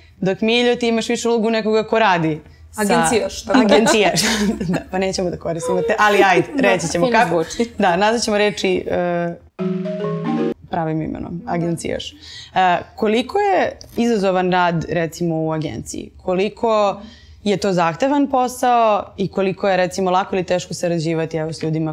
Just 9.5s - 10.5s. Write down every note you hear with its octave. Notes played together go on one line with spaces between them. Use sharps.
F3 G3 F#4
D#5
E3 G#4
A#3 D4 D#4 G5
E4 F#4 A#4 C#5